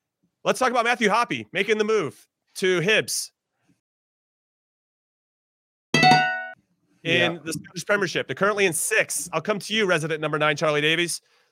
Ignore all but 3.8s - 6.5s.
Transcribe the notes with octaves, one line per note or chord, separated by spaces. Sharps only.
E5
F#5
A#5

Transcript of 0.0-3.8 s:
Let's talk about Matthew Hoppe making the move to Hibs